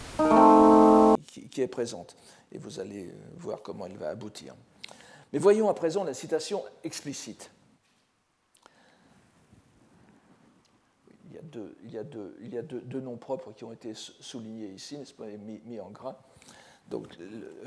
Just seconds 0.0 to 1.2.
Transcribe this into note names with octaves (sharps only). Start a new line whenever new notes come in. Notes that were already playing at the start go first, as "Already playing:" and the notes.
D#4
A#4
A3
C4